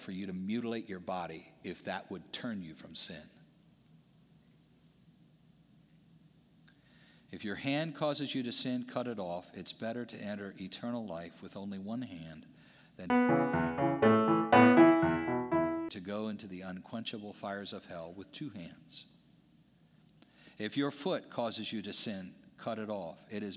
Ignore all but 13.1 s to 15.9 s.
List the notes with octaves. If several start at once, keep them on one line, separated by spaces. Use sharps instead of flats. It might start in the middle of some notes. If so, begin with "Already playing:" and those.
Already playing: B3
C#3 E3
E2
C#3 E3
A2 A3
E3
A2 B3
E3 E4
E2
B2
E2 E4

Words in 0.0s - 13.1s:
for you to mutilate your body if that would turn you from sin. If your hand causes you to sin, cut it off. It's better to enter eternal life with only one hand than